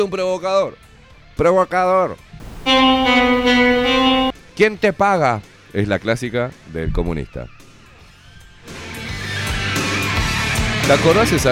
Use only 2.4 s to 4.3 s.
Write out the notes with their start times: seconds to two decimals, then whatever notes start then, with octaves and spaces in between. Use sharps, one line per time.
2.66 C4
3.05 B3
3.44 B3
3.83 C4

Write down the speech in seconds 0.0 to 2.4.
un provocador. Provocador.